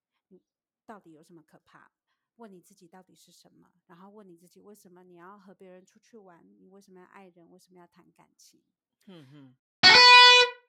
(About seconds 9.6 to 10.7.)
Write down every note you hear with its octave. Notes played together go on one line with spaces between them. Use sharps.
F#4
A4
B4